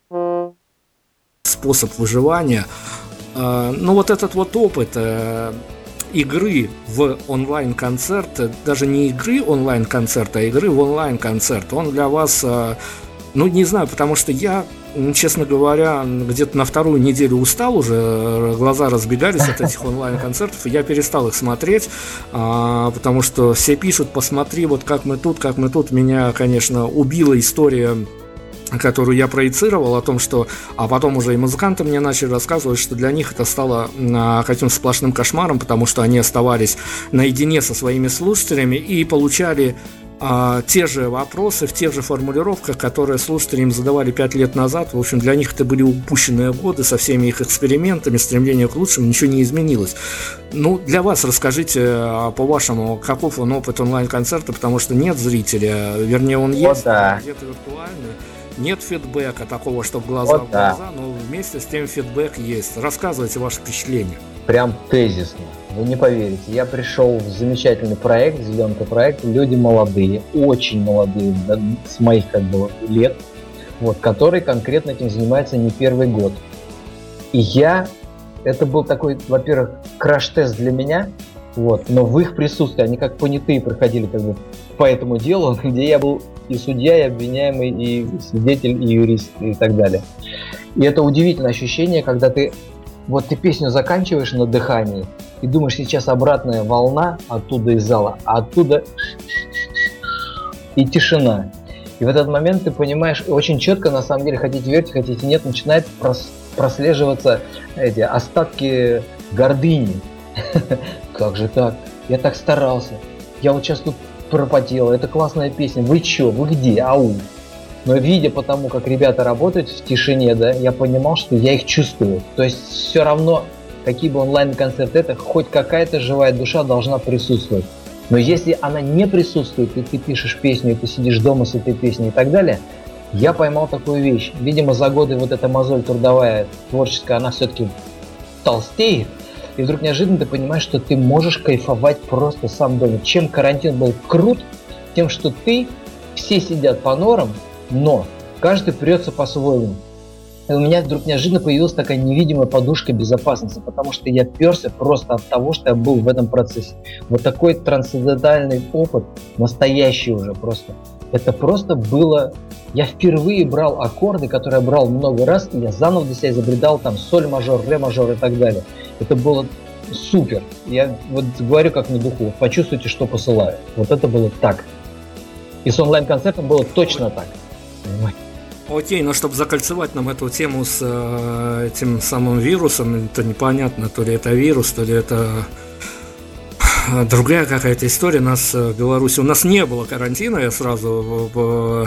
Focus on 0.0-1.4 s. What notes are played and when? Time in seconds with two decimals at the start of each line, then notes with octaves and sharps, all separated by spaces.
0.12 F3